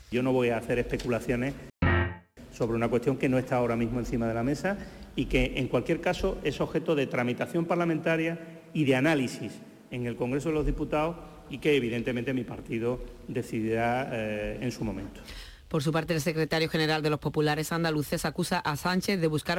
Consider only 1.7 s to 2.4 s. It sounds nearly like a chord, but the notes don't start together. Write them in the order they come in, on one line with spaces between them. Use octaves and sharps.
F2 A2 F3